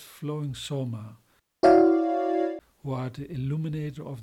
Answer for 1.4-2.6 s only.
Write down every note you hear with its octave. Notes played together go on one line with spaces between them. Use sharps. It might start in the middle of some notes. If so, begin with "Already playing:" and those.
E4 F#4 C#5 D5 F5